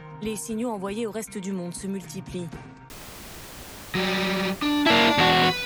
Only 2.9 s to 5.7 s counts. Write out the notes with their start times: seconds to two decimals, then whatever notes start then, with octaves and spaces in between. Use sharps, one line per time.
3.95 F#3 G3
4.62 D4
4.86 A#3 E4 D5 A5
5.18 E2 F#4
5.43 B4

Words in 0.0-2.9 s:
les signaux envoyés au reste du monde se multiplient.